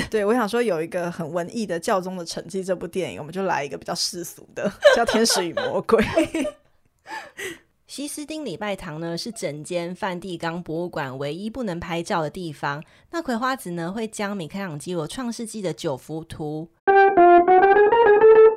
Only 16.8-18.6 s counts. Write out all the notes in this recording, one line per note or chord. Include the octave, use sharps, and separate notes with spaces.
G4
F4
F#4
G4
G#4
A#4
G#4
A4
A4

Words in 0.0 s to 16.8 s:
对，我想说有一个很文艺的《教宗的成绩》这部电影，我们就来一个比较世俗的，叫《天使与魔鬼》。西斯丁礼拜堂呢，是整间梵蒂冈博物馆唯一不能拍照的地方。那葵花子呢，会将米开朗基罗创世纪的九幅图。